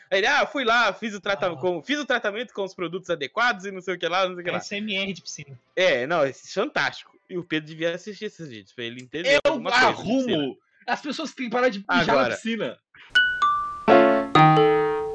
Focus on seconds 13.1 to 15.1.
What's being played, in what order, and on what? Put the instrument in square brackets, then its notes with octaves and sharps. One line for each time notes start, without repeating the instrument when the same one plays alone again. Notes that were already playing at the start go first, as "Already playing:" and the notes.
[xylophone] F#6 F#7
D6
[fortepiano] A3 C#4 F4
[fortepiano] D#3 [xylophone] G5 D#6
[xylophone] A4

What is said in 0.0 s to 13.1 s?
Aí ele, ah, fui lá, fiz o, trata Ah. com, fiz o tratamento com os produtos adequados e não sei o que lá, não sei o que lá. SMR de piscina. É, não, é fantástico. E o Pedro devia assistir esses vídeos, pra ele entender Eu alguma coisa de piscina. arrumo. As pessoas têm que parar de mijar Agora, na piscina.